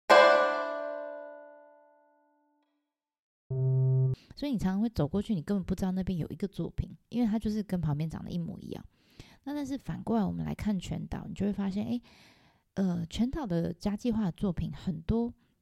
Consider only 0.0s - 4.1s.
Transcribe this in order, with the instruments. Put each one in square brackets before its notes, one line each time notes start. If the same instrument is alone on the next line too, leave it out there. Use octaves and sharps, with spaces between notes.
[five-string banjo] D4 E4 C5 D5 F#5
[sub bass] C3